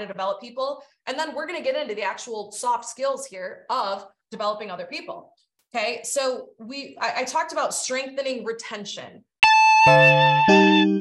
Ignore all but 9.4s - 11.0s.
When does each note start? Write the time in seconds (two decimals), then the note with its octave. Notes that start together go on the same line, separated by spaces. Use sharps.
9.44 A5
9.86 D3 C5 E5
10.48 G3 D#4 G4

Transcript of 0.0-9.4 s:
develop people, and then we're going to get into the actual soft skills here of developing other people. Okay, so we I, I talked about strengthening retention